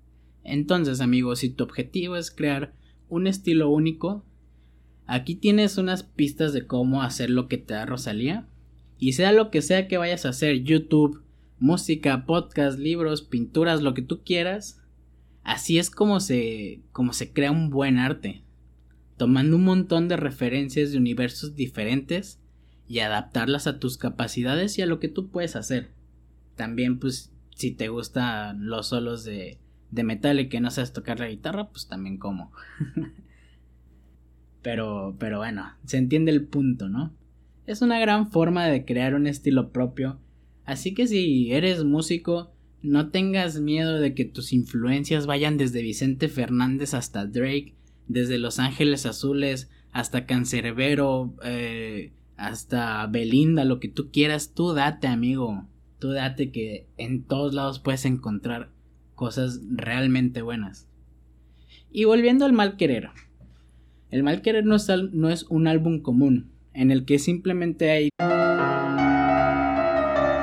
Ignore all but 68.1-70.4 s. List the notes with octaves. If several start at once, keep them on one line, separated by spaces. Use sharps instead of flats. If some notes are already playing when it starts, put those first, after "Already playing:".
F3 F5
E5
F5
C#3
C#2 F#5
E5
C#2 F5
C#2 E5
D#5
C#2 D5